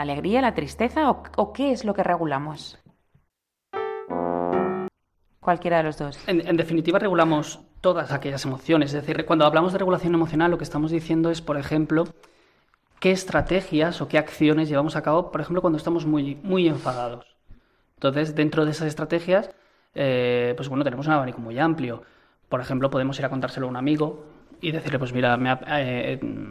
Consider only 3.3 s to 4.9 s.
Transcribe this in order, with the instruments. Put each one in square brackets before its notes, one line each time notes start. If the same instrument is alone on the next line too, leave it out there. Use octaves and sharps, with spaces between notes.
[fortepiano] G4 A4
[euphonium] F2 [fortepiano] B3
[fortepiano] G#1 [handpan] G3 F#4